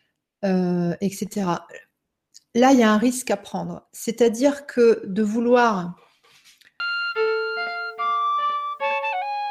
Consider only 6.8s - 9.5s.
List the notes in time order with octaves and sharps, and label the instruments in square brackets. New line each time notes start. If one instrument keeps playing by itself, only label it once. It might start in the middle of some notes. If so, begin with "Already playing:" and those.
Already playing: [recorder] F6
[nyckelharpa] A4 [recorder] F6
[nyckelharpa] F5
[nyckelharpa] F5 [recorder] D6
[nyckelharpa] D5
[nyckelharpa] C#5 [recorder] A5
[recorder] A5
F#5
G#5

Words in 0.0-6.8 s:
euh, etc. Là, il y a un risque à prendre. C'est-à-dire que de vouloir